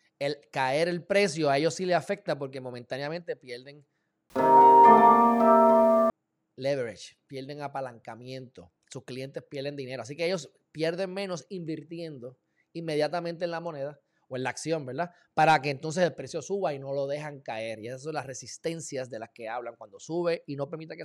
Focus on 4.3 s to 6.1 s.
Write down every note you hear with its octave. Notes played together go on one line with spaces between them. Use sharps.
C3 D#3
F#5 A#5
A3 A#3 D5 C6
A#3
G4 E5
C6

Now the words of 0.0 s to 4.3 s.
el caer el precio a ellos sí le afecta porque momentáneamente pierden